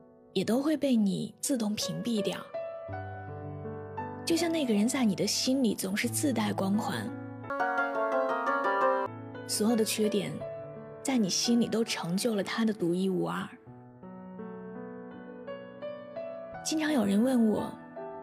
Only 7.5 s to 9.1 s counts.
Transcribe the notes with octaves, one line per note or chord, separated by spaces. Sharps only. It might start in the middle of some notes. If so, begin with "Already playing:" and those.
Already playing: C#4
A#3 F#5
C#4 F5
A3
C4 E5
A#3 D#5
C#4 D5
G3 D5
C4 C5